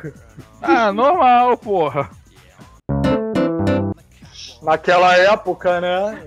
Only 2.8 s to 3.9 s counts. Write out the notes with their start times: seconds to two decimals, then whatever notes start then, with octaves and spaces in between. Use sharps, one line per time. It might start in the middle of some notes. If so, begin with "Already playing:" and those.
2.89 C#2
3.04 C4 D4
3.12 A3
3.35 E3 C4 D4
3.59 G2
3.67 C4 D4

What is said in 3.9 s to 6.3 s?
Naquela época, né?